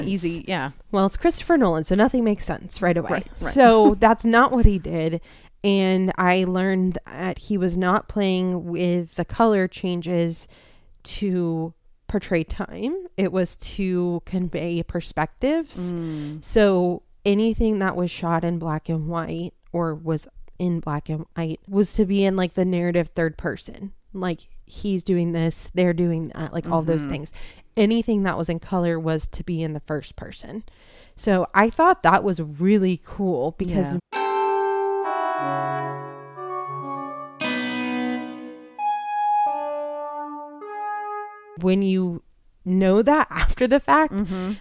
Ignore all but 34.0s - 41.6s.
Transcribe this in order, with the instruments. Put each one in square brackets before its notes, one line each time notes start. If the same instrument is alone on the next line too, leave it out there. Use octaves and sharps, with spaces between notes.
[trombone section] G4 [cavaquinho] A4 C5 G5
[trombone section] D#4 [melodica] E4 F#4
[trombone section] C#3
[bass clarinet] F#4 [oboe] D5
[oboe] C#6
[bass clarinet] C#3
C#4
[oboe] D5
[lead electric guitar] B3 D#4
[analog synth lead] G#5
D4
G#4